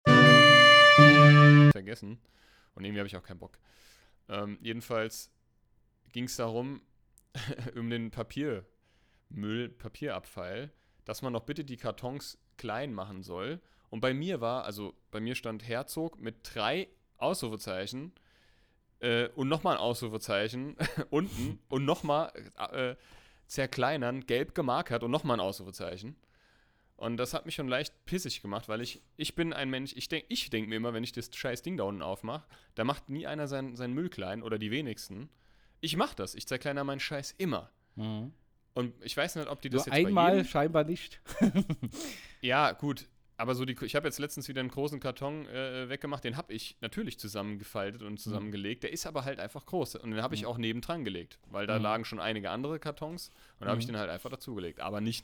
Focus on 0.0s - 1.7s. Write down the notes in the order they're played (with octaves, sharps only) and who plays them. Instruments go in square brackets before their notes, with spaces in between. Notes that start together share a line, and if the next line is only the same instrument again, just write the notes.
[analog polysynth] B2 D3 B3 [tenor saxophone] D5
[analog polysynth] C7
D3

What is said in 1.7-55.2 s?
vergessen. Und irgendwie habe ich auch keinen Bock. Ähm, jedenfalls ging es darum, um den Papiermüll, Papierabfall, dass man noch bitte die Kartons klein machen soll. Und bei mir war, also bei mir stand Herzog mit drei Ausrufezeichen äh, und nochmal ein Ausrufezeichen unten und nochmal äh, zerkleinern, gelb gemarkert und nochmal ein Ausrufezeichen. Und das hat mich schon leicht pissig gemacht, weil ich, ich bin ein Mensch, ich denke ich denk mir immer, wenn ich das scheiß Ding da unten aufmache, da macht nie einer sein, sein Müll klein oder die wenigsten. Ich mach das, ich zerkleiner meinen Scheiß immer. Mhm. Und ich weiß nicht, ob die das Nur jetzt einmal scheinbar nicht. Ja, gut, aber so die, ich habe jetzt letztens wieder einen großen Karton äh, weggemacht, den habe ich natürlich zusammengefaltet und zusammengelegt. Der ist aber halt einfach groß und den habe ich auch nebendran gelegt, weil da Mhm. lagen schon einige andere Kartons und da habe ich den halt einfach dazugelegt, aber nicht